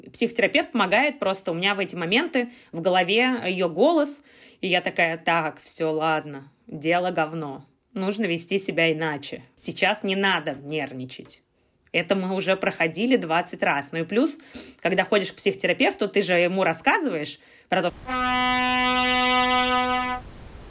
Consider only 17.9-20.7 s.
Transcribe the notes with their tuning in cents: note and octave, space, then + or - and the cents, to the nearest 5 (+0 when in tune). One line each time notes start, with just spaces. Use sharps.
B3 +30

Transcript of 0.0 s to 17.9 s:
Психотерапевт помогает просто, у меня в эти моменты в голове ее голос, и я такая, так, все, ладно, дело говно, нужно вести себя иначе. Сейчас не надо нервничать. Это мы уже проходили 20 раз. Ну и плюс, когда ходишь к психотерапевту, ты же ему рассказываешь, про то,